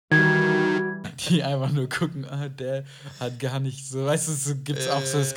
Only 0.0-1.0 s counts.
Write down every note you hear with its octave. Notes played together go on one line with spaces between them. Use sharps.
D#3 E3 G3 F#4 G#6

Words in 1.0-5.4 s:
die einfach nur gucken, ah, der hat gar nicht so, weißt du, so gibt es auch so, es Äh.